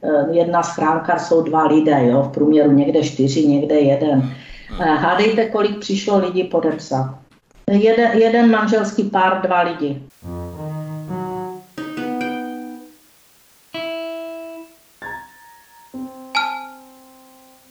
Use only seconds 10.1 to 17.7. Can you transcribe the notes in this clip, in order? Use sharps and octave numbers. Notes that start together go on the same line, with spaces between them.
F2
D#3
F#3
D#4
B3
G5
E4
A#5 G#6 A6
C4
G#5 A5 F6